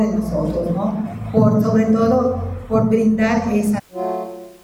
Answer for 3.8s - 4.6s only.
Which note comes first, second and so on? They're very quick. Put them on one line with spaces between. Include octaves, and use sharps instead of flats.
F#3 F4 A3